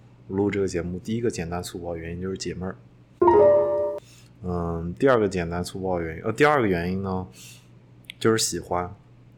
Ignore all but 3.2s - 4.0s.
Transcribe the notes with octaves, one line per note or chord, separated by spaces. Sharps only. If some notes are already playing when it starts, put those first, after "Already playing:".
F4
A#5
G#4
D5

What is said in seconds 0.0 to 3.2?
录这个节目，第一个简单粗暴原因就是解闷儿，